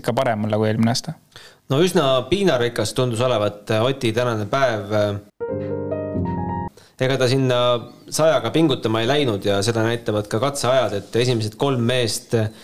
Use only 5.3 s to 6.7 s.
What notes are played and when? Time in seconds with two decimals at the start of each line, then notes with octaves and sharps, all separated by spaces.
5.40 A#4
5.48 G2 D3 G#3 C5
5.70 A#4
5.91 D#5
6.14 G1 F2 C3 F3
6.25 A#5
6.38 G#5
6.49 A#5